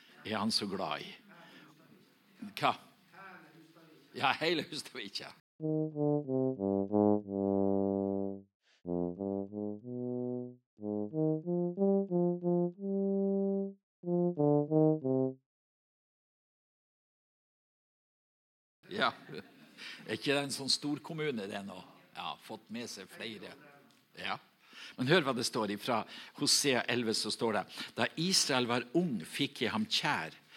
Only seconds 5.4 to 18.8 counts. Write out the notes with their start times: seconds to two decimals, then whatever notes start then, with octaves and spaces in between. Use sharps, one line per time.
5.62 D#3
5.94 D3
6.27 C3
6.59 G2
6.92 G#2
7.24 G2
8.87 F2
9.18 G2
9.51 G#2
9.83 B2
10.81 G#2
11.13 D#3
11.46 F3
11.78 G3
12.11 F3
12.43 F3
12.76 G3
14.06 F3
14.38 D3
14.70 D#3
15.03 C3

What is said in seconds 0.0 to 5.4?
er han så glad i. Hva? Ja, hele Hustadvika.